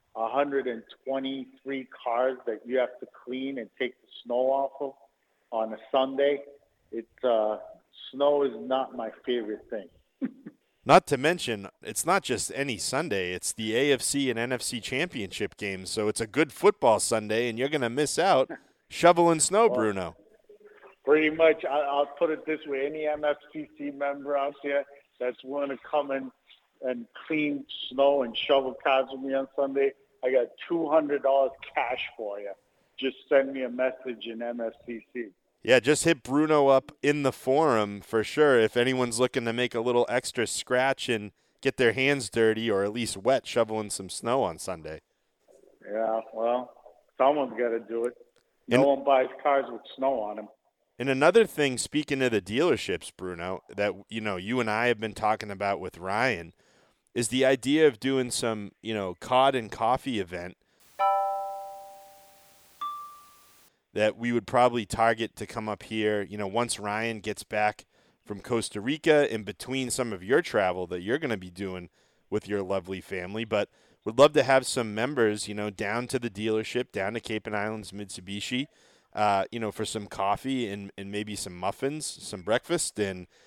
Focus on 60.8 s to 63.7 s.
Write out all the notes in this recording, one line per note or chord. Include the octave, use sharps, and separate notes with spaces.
D5 G5 B5 E6
D6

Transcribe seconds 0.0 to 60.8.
123 cars that you have to clean and take the snow off of on a Sunday, it uh, snow is not my favorite thing. Not to mention, it's not just any Sunday, it's the AFC and NFC championship games. So it's a good football Sunday, and you're going to miss out shoveling snow, Bruno. Pretty much, I, I'll put it this way: any MFCC member out there that's willing to come in and clean snow and shovel cars with me on Sunday, I got two hundred dollars cash for you. Just send me a message in MFCC. Yeah, just hit Bruno up in the forum for sure if anyone's looking to make a little extra scratch and get their hands dirty or at least wet shoveling some snow on Sunday. Yeah, well, someone's got to do it. No And- one buys cars with snow on them. And another thing, speaking of the dealerships, Bruno, that you know you and I have been talking about with Ryan, is the idea of doing some you know cod and coffee event